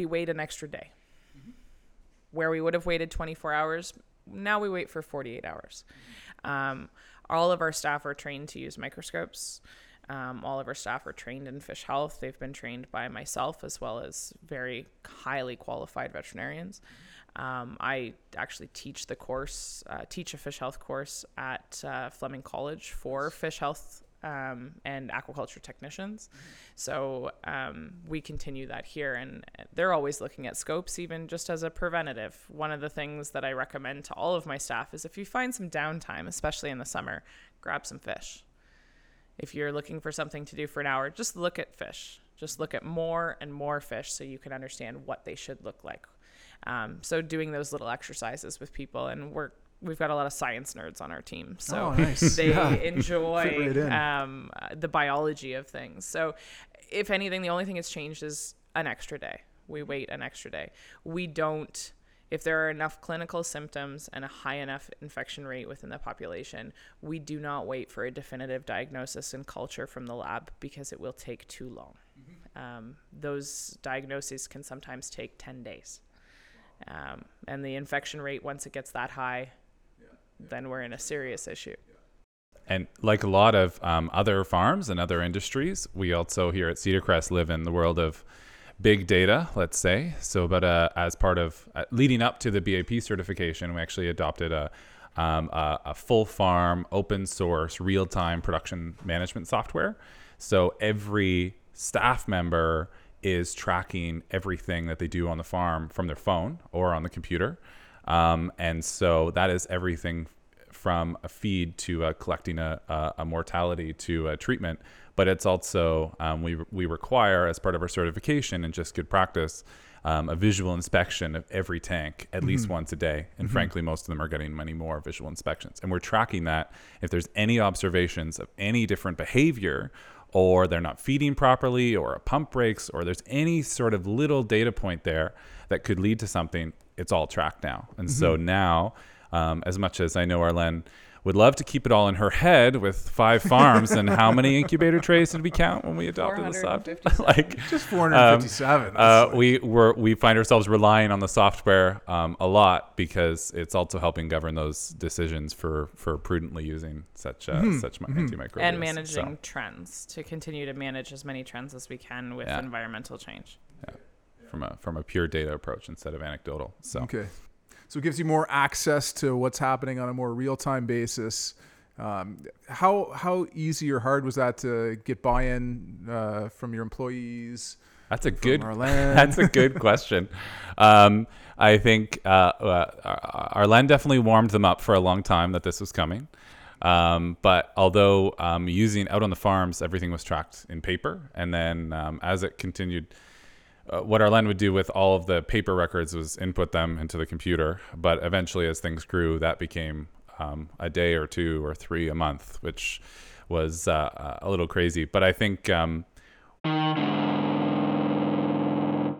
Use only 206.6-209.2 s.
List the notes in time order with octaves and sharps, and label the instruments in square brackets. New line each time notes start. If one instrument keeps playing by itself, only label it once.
[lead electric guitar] D#3
G#2 D3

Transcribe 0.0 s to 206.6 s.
wait an extra day. Where we would have waited 24 hours, now we wait for 48 hours. Um, all of our staff are trained to use microscopes. Um, all of our staff are trained in fish health. They've been trained by myself as well as very highly qualified veterinarians. Um, I actually teach the course, uh, teach a fish health course at uh, Fleming College for fish health um, and aquaculture technicians. So um, we continue that here, and they're always looking at scopes, even just as a preventative. One of the things that I recommend to all of my staff is if you find some downtime, especially in the summer, grab some fish. If you're looking for something to do for an hour, just look at fish. Just look at more and more fish so you can understand what they should look like. Um, so doing those little exercises with people, and we're we've got a lot of science nerds on our team, so Oh, nice. they Yeah. enjoy right um, the biology of things. So, if anything, the only thing that's changed is an extra day. We wait an extra day. We don't. If there are enough clinical symptoms and a high enough infection rate within the population, we do not wait for a definitive diagnosis and culture from the lab because it will take too long. Um, those diagnoses can sometimes take 10 days. Um, and the infection rate, once it gets that high, then we're in a serious issue. And like a lot of um, other farms and other industries, we also here at Cedar Crest live in the world of big data, let's say. So, but uh, as part of uh, leading up to the BAP certification, we actually adopted a, um, a, a full farm, open source, real time production management software. So every staff member is tracking everything that they do on the farm from their phone or on the computer. Um, and so that is everything from a feed to uh, collecting a, a, a mortality to a treatment. But it's also, um, we, we require as part of our certification and just good practice, um, a visual inspection of every tank at least once a day. And frankly, most of them are getting many more visual inspections. And we're tracking that. If there's any observations of any different behavior, or they're not feeding properly, or a pump breaks, or there's any sort of little data point there that could lead to something, it's all tracked now. And so now, um, as much as I know Arlene would love to keep it all in her head with five farms and how many incubator trays did we count when we adopted the software? 457. like Just 457. uh, That's we we we find ourselves relying on the software um, a lot because it's also helping govern those decisions for for prudently using such uh, Mm-hmm. such mi- antimicrobials and So, managing trends to continue to manage as many trends as we can with Yeah. environmental change. Yeah. from a from a pure data approach instead of anecdotal. So Okay. So it gives you more access to what's happening on a more real time basis. Um, how how easy or hard was that to get buy in uh, from your employees? that's a good that's a good question. Um, I think uh, uh, Arlen definitely warmed them up for a long time that this was coming. Um, but although um, using out on the farms, everything was tracked in paper, and then um, as it continued, uh, what Arlen would do with all of the paper records was input them into the computer. But eventually, as things grew, that became um, a day or two or three a month, which was uh, a little crazy. But I think um,